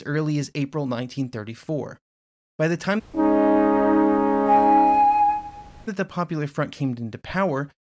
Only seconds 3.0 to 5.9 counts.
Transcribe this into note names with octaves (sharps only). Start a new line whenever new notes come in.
G#3 C#4 D#4
G#5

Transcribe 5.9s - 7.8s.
that the Popular Front came into power,